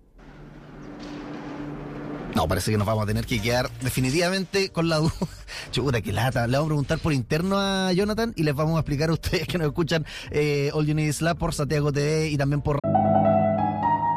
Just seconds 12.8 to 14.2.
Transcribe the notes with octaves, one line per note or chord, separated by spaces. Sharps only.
G#1 G#2 E3 E5
F#5
E5
F#5
E5
G#5
A#5